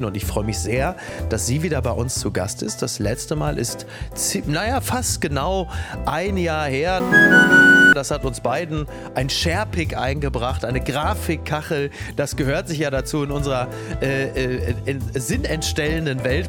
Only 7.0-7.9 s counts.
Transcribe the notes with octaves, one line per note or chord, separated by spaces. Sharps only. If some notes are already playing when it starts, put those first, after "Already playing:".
Already playing: F#3 B3
E3 G#3 G#6
C#4
F#3 B3 F#6
C#3 F#3 F#6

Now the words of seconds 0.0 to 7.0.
Und ich freue mich sehr, dass sie wieder bei uns zu Gast ist. Das letzte Mal ist, naja, fast genau ein Jahr her.